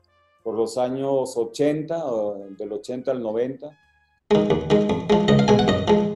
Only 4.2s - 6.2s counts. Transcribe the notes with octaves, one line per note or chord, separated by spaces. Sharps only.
D#3 G#3
D#2
D#3 G#3
F2
F3 G#3
C#2 D#5
F5
B2 G#3 G#5
F#5
F#2 D#5
F3 G#3